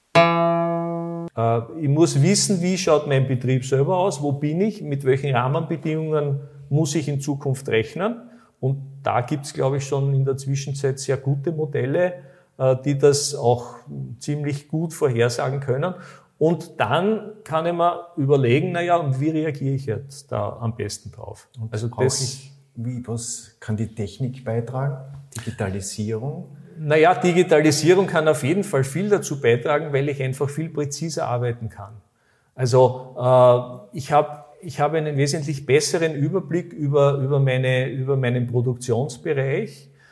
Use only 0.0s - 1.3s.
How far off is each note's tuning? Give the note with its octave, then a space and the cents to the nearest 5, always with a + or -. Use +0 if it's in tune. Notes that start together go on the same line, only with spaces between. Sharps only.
E3 +40